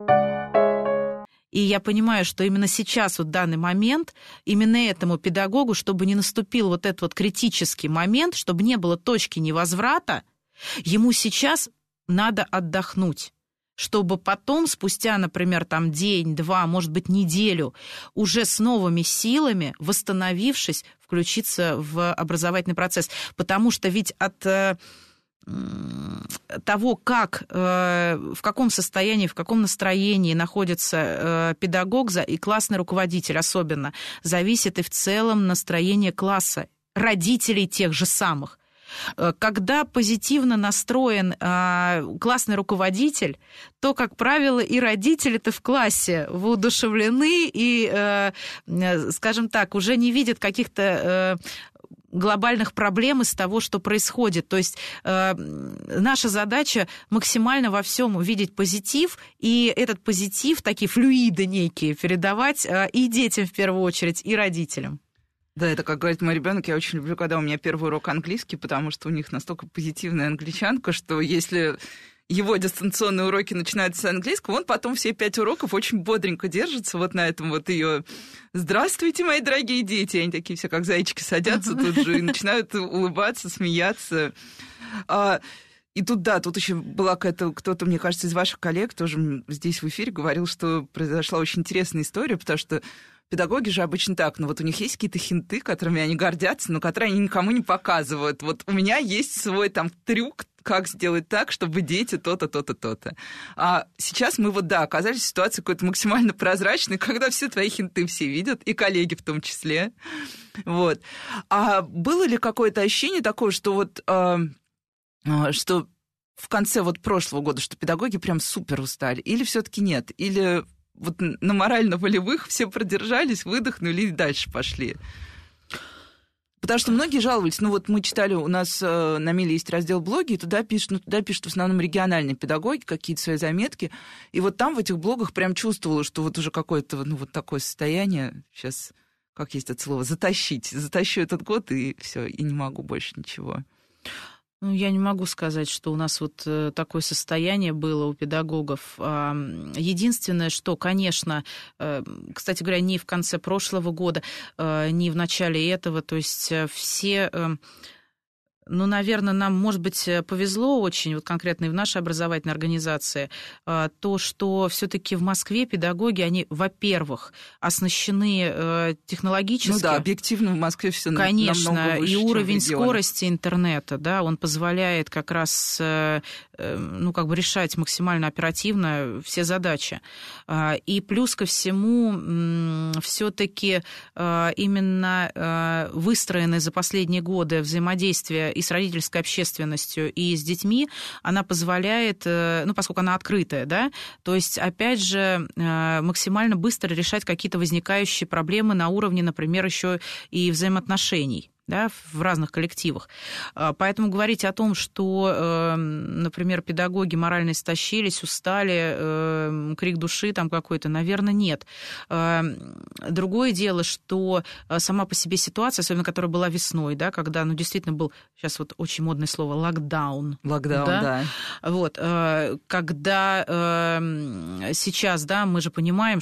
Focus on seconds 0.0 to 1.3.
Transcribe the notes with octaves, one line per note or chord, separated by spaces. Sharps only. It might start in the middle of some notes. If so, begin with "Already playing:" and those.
Already playing: G#3
C#2 D5 F#5
G#3 C#5 E5
C#5